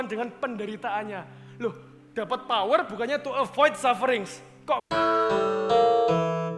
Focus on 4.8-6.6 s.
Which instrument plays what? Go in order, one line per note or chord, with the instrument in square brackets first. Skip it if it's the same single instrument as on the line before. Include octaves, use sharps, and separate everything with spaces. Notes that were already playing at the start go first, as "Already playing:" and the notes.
[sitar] A2 [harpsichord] E4
[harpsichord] G3
A#3
E3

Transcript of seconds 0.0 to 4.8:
dengan penderitaannya. Loh, dapat power bukannya to avoid sufferings, Kok